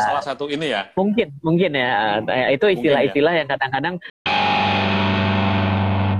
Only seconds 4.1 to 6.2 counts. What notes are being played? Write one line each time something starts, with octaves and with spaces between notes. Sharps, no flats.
G2 F#3 A3 G4 G5 G#5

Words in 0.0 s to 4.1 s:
itu salah satu ini ya. Mungkin, mungkin ya. Itu istilah-istilah ya. yang kadang-kadang